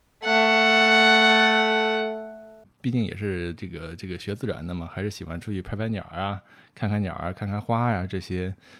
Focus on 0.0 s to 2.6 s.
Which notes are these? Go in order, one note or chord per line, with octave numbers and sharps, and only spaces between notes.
A3 F#5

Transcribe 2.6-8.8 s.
毕竟也是这个这个学自然的嘛，还是喜欢出去拍拍鸟啊，看看鸟啊，看看花呀这些。